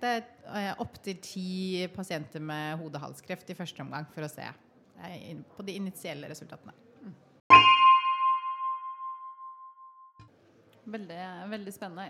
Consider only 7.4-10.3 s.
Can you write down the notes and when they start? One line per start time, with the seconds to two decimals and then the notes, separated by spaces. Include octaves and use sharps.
7.50 C6 D7 D#7 F7